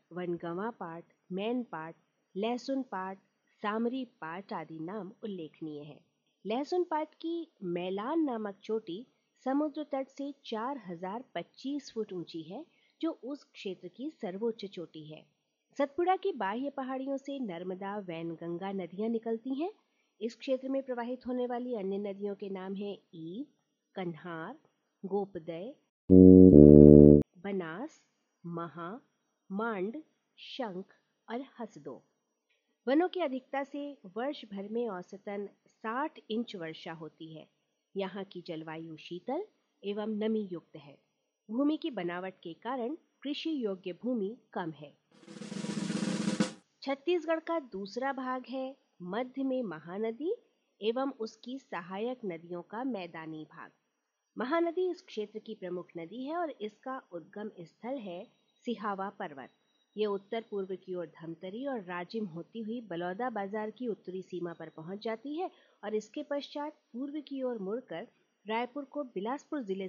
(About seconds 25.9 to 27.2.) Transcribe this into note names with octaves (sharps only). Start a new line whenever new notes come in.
F#2
D2